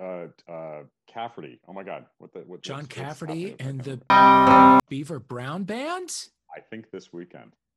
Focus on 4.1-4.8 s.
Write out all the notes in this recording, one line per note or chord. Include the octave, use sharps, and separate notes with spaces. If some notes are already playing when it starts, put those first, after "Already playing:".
Already playing: C3 G3 D#5 G5
C3 G3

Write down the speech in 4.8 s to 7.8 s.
Beaver Brown Band? I think this weekend.